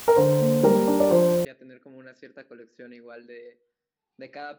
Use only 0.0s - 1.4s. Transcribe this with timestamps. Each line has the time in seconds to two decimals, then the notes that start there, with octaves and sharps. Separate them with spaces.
0.08 A#4
0.16 D3 C5
0.40 A#3
0.63 G3 A#4
0.87 D4
1.00 D5
1.10 F3 C5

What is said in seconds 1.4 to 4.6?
ya tener como una cierta colección igual de, de cada